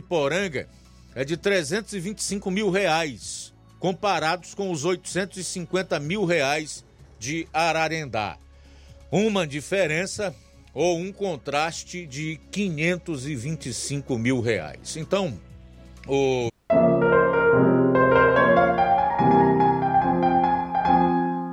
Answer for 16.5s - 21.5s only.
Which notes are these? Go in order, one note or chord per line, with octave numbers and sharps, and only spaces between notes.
C#3 F3 A#3 C#4 E5
A#4
C5
A#4
C3 F3 G#3 C#4
C5
A#4
C5
C5
F3 A#3 C#4 C#5
F5
G5
G#5
A#5
C3 E3 G3 A#3 G#5
G#5
A#5
G#5
G5
G5
F3 C4 G#5
G5
G#5
G5
F3 C4 G#5